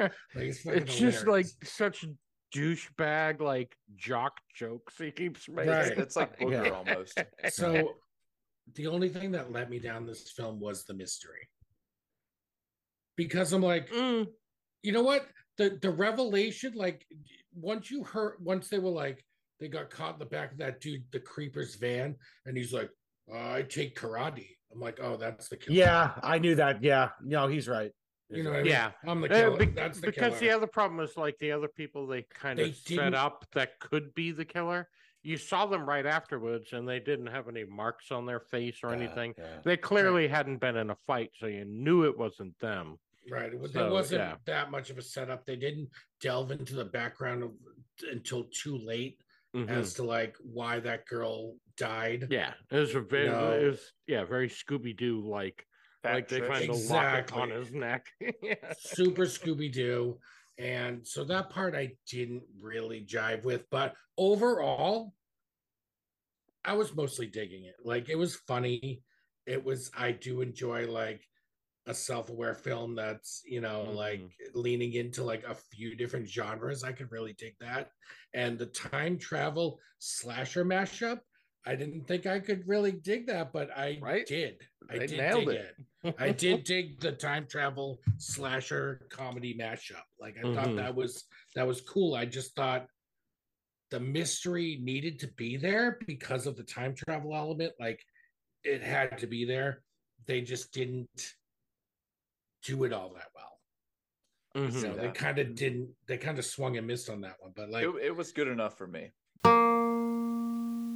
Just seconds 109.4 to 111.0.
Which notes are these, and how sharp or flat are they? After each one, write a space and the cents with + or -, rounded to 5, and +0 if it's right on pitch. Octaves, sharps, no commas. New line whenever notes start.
A#3 +0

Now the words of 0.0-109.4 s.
Like he's fucking It's just like such douchebag, like jock jokes he keeps making. Right. it's like booger Yeah. almost So the only thing that let me down this film was the mystery. Because I'm like, Mm, you know what? The the revelation, like once you heard once they were like they got caught in the back of that dude, the creeper's van, and he's like, uh, I take karate. I'm like, oh, that's the killer. Yeah, I knew that. Yeah. No, he's right. You know Yeah. I'm the Uh, be- that's the because the other problem is like the other people they kind They of set didn't- up that could be the killer. You saw them right afterwards, and they didn't have any marks on their face or anything. Yeah. They clearly hadn't been in a fight, so you knew it wasn't them. Right. It was, So, there wasn't yeah. that much of a setup. They didn't delve into the background of, until too late Mhm. as to like why that girl died. Yeah, it was a very, No. it was yeah, very Scooby Doo like like they find the Exactly. locket on his neck. yeah. super Scooby Doo. And so that part I didn't really jive with, but overall, I was mostly digging it. Like it was funny. It was, I do enjoy like a self aware film that's, you know, Mhm. like leaning into like a few different genres. I could really dig that. And the time travel slasher mashup, I didn't think I could really dig that, but I Right? did. I They did nailed dig it. it. I did dig the time travel slasher comedy mashup. Like I thought Mhm. that was that was cool. I just thought the mystery needed to be there because of the time travel element. Like it had to be there. They just didn't do it all that well. Mhm. So they kind of didn't. They kind of swung and missed on that one. But like, it, it was good enough for me.